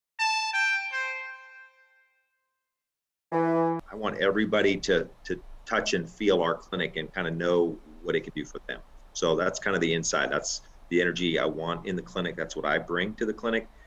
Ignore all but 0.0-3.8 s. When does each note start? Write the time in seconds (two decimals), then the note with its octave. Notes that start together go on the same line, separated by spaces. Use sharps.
0.19 A5
0.53 G5
0.92 C5
3.32 E3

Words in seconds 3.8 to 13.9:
I want everybody to to touch and feel our clinic and kind of know what it can do for them. So that's kind of the inside. That's the energy I want in the clinic. That's what I bring to the clinic,